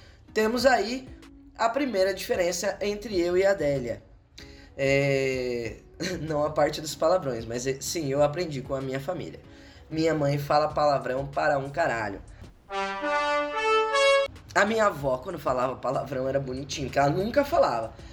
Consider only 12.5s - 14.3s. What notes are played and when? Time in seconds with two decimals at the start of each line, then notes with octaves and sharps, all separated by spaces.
12.70 G3
13.02 D4
13.53 A4
13.92 C#5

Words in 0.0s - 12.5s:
Temos aí a primeira diferença entre eu e a Adélia. É... Não a parte dos palavrões, mas é, sim, eu aprendi com a minha família. Minha mãe fala palavrão para um caralho.